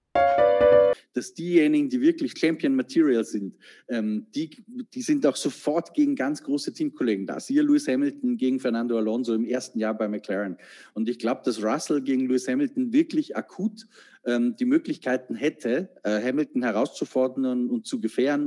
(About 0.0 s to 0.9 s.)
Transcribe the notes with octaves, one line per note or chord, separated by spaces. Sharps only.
C#5 F5
B4 D5
B4 D5
D5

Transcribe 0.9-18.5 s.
dass diejenigen, die wirklich Champion Material sind, die, die sind auch sofort gegen ganz große Teamkollegen gegen das. Hier Lewis Hamilton gegen Fernando Alonso im ersten Jahr bei McLaren. Und ich glaube, dass Russell gegen Lewis Hamilton wirklich akut ähm, die Möglichkeiten hätte, äh, Hamilton herauszufordern und, zu gefährden.